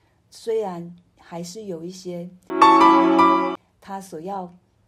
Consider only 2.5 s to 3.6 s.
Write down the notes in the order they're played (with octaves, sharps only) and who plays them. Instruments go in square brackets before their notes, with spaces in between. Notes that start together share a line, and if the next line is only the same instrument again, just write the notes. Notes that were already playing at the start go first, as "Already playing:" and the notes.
Already playing: [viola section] F#3 C#4 E4
[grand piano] A5 C#6
B5 D6
B5 D6